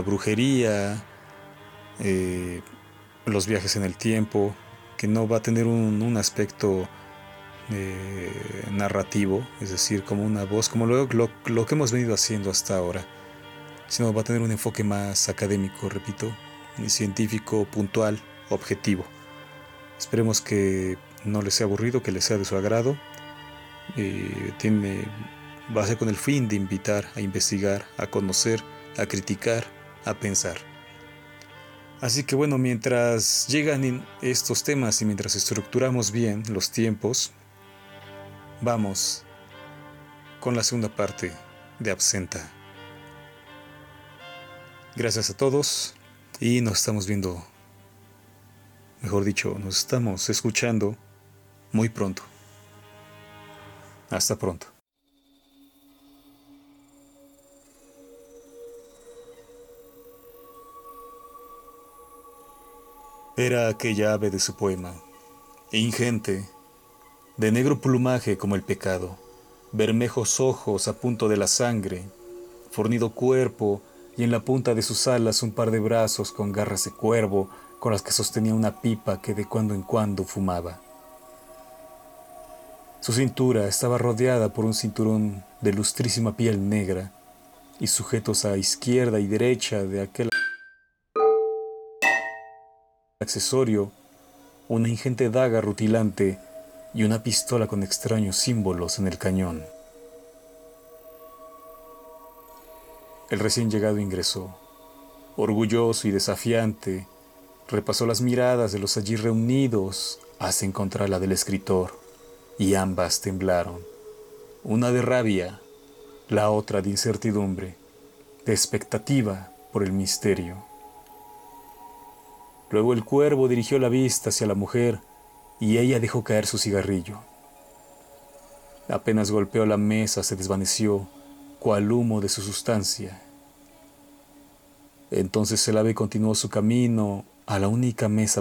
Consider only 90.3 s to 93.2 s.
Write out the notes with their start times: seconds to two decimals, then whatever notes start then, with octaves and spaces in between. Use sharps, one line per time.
90.32 G6
91.16 A4 G5
92.02 E5 G5 A#5 A#6 B6 E7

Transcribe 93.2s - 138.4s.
accesorio una ingente daga rutilante y una pistola con extraños símbolos en el cañón. El recién llegado ingresó, orgulloso y desafiante, repasó las miradas de los allí reunidos hasta encontrar la del escritor, y ambas temblaron, una de rabia, la otra de incertidumbre, de expectativa por el misterio. Luego el cuervo dirigió la vista hacia la mujer y ella dejó caer su cigarrillo. Apenas golpeó la mesa se desvaneció, cual humo de su sustancia. Entonces el ave continuó su camino a la única mesa